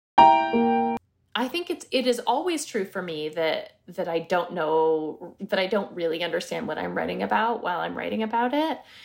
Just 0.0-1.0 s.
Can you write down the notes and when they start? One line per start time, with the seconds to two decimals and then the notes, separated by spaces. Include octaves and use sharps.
0.18 E4 G5 A#5
0.53 A#3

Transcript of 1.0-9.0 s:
I think it's it is always true for me that that I don't know that I don't really understand what I'm writing about while I'm writing about it